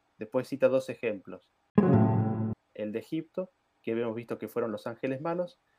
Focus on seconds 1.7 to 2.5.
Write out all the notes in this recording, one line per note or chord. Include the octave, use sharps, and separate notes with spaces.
G#3
F#3
C#3
A2